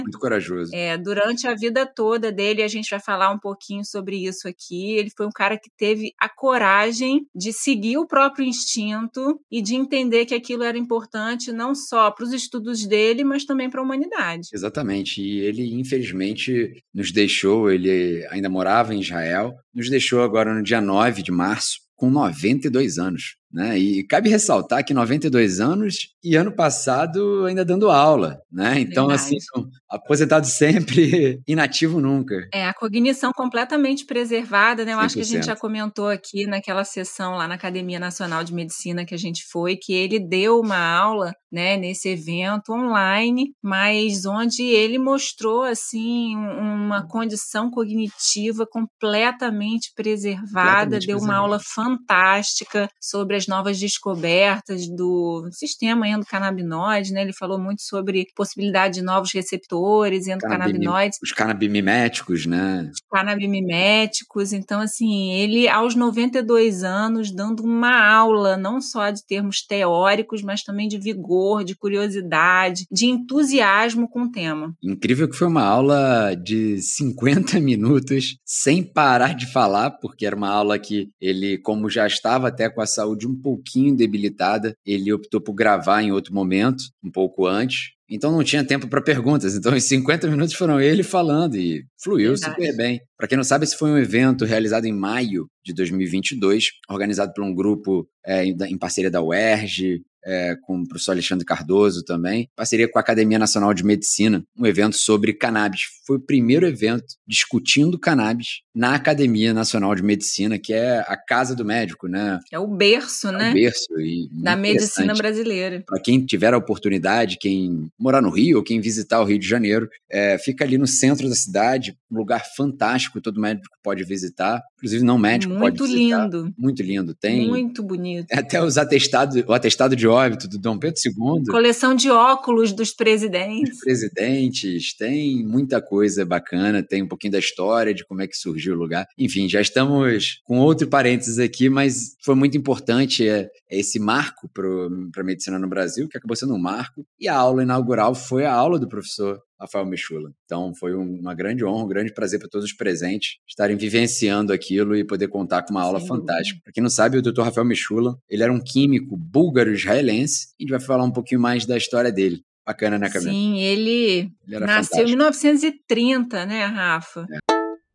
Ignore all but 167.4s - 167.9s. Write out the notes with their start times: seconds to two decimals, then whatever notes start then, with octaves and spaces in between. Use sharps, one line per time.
167.49 E4 A4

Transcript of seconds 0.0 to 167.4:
Muito corajoso. É, durante a vida toda dele, a gente vai falar um pouquinho sobre isso aqui. Ele foi um cara que teve a coragem de seguir o próprio instinto e de entender que aquilo era importante não só para os estudos dele, mas também para a humanidade. Exatamente. E ele, infelizmente, nos deixou. Ele ainda morava em Israel, nos deixou agora no dia 9 de março, com 92 anos. Né? E cabe ressaltar que 92 anos e ano passado ainda dando aula, né? Então, Verdade. assim, aposentado sempre, inativo nunca. É, a cognição completamente preservada, né? Eu acho que a 100%. gente já comentou aqui naquela sessão lá na Academia Nacional de Medicina que a gente foi, que ele deu uma aula, né, nesse evento online, mas onde ele mostrou, assim, uma condição cognitiva completamente preservada, Completamente deu uma preservada. aula fantástica sobre as novas descobertas do sistema endocannabinoide, né? Ele falou muito sobre possibilidade de novos receptores endocannabinoides Os canabimiméticos, né? canabimiméticos. Então, assim, ele aos 92 anos dando uma aula não só de termos teóricos, mas também de vigor, de curiosidade, de entusiasmo com o tema. Incrível que foi uma aula de 50 minutos, sem parar de falar, porque era uma aula que ele, como já estava até com a saúde um pouquinho debilitada, ele optou por gravar em outro momento, um pouco antes. Então não tinha tempo para perguntas. Então, os 50 minutos foram ele falando e fluiu Verdade. super bem. Para quem não sabe, esse foi um evento realizado em maio de 2022, organizado por um grupo é, em em parceria da UERJ, é, com o professor Alexandre Cardoso também, parceria com a Academia Nacional de Medicina, um evento sobre cannabis. Foi o primeiro evento discutindo cannabis na Academia Nacional de Medicina, que é a casa do médico, né? É o berço, É né? o berço e Da medicina brasileira. Para quem tiver a oportunidade, quem morar no Rio ou quem visitar o Rio de Janeiro, é, fica ali no centro da cidade, um lugar fantástico, todo médico pode visitar, inclusive não médico pode Muito visitar. lindo. Muito lindo. Tem Muito bonito. até os atestados, o atestado de óbito do Dom Pedro II, Coleção de óculos dos presidentes. presidentes, tem muita coisa bacana, tem um pouquinho da história de como é que surgiu o lugar. Enfim, já estamos com outro parênteses aqui, mas foi muito importante é, é esse marco para a medicina no Brasil, que acabou sendo um marco, e a aula inaugural foi a aula do professor Rafael Mechula. Então foi um- uma grande honra, um grande prazer para todos os presentes estarem vivenciando aquilo e poder contar com uma aula dúvida. fantástica. Para quem não sabe, o Dr. Rafael Mechula, ele era um químico búlgaro-israelense e a gente vai falar um pouquinho mais da história dele. Bacana, né, Camila? Sim, ele Ele nasceu em fantástico. 1930, né, Rafa?